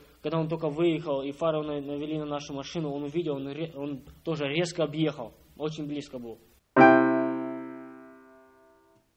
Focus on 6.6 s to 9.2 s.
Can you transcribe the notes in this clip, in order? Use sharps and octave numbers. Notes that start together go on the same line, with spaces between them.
C3 E4 G5